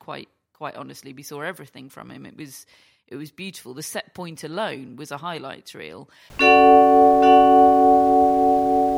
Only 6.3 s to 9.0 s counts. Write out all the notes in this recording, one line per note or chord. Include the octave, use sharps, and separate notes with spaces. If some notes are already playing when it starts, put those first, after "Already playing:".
C#4 F#4 A4 D5 F#5
C#4 F#4 A4 D5 F#5